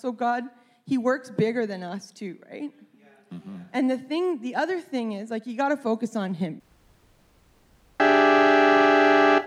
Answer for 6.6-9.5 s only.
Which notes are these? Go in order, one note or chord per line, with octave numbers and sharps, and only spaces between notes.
D4 G4 G#4 E5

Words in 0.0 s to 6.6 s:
So God he works bigger than us too, right? Mm-hmm. And the thing, the other thing is, like, you got to focus on him.